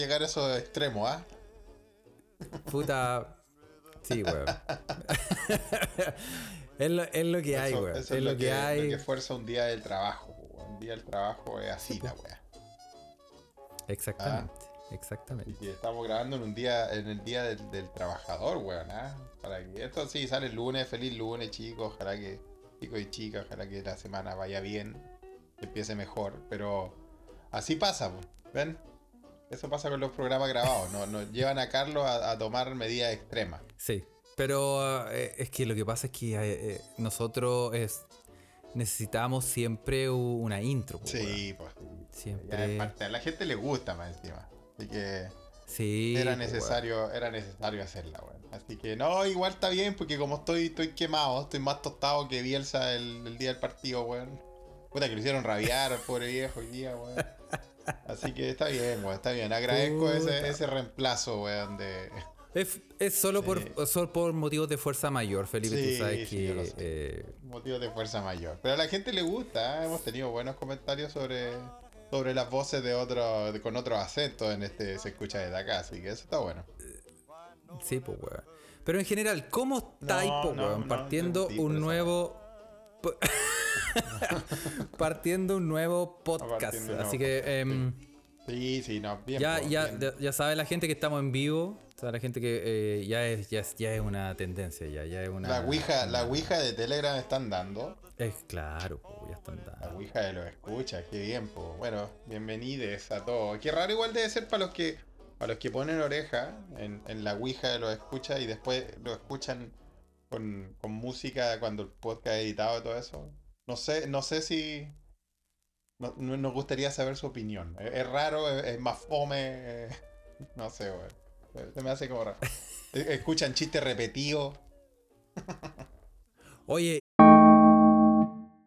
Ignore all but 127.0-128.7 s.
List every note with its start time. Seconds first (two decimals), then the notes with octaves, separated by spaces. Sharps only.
127.19 E2 A3 D#4 D#5 G5 C#6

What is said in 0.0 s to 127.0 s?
llegar a esos extremos, ¿ah? Puta. Sí, weón. es, lo, es lo que hay, Eso- weón. eso Es, lo que, hay. Lo que fuerza un día del trabajo, weón. Un día del trabajo es así la weá. Exactamente, exactamente. que estamos grabando en un día, en el día del, del trabajador, weón, ¿ah? Para que esto sí sale el lunes, feliz lunes, chicos. Ojalá que, chicos y chicas, ojalá que la semana vaya bien, que empiece mejor. Pero así pasa. ¿ven? Eso pasa con los programas grabados, no- nos llevan a Carlos a, a tomar medidas extremas. Sí, pero eh, es que lo que pasa es que eh, eh, nosotros es, necesitamos siempre una intro. Sí, pues. Siempre. A la gente le gusta más encima. Así que Sí. era po, necesario, era necesario hacerla, weón. Así que no, igual está bien, porque como estoy, estoy quemado, estoy más tostado que Bielsa el, el día del partido, weón. Puta que lo hicieron rabiar, pobre viejo hoy día, weón. Así que está bien, weón, está bien. Agradezco ese, ese reemplazo, weón, de. Es, es solo, Sí. por, solo por motivos de fuerza mayor, Felipe. Sí, tú sabes que. eh, motivos de fuerza mayor. Pero a la gente le gusta, ¿eh? hemos tenido buenos comentarios sobre, sobre las voces de otro, de- con otros acentos en este se escucha desde acá, así que eso está bueno. sí, pues, weón. Pero en general, ¿cómo estáis, No, weón? Partiendo un nuevo. Partiendo un nuevo podcast. Así que. Sí, sí, no, bien. Ya, ya, bien. ya, sabe la gente que estamos en vivo, sabe la gente que eh, ya, es, ya, es, ya es una tendencia, ya, ya es una... La Ouija, la Ouija de Telegram están dando. Es claro, po, ya están La dando. Ouija de los escuchas, qué bien, po. Bueno, bienvenidos a todos. Qué raro igual debe ser para los que para los que ponen oreja en, en la Ouija de los escuchas y después lo escuchan con, con música cuando el podcast es editado y todo eso. No sé, no sé si. No- no- nos gustaría saber su opinión. Es, es raro, es, es más fome. no sé, weón. Se me hace como raro. Escuchan chistes repetidos. Oye,